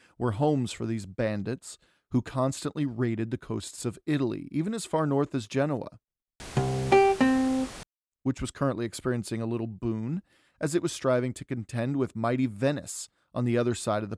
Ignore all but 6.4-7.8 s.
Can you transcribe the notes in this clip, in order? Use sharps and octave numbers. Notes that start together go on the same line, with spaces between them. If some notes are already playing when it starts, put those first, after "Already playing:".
C2
G4
C4